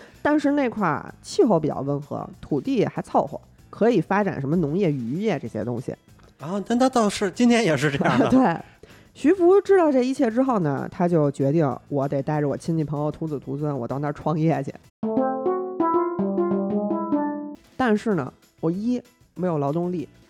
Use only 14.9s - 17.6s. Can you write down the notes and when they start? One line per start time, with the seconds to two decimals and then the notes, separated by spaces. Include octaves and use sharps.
15.03 A3
15.17 C4
15.46 F#4
15.80 E4
15.94 F4
16.19 G3
16.38 F4
16.51 G3
16.70 G#3
16.90 E4
17.12 D4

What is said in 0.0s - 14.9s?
但是那块儿气候比较温和，土地还凑合。可以发展什么农业、渔业这些东西啊？但那倒是今天也是这样的。对，徐福知道这一切之后呢，他就决定我得带着我亲戚朋友、徒子徒孙，我到那儿创业去。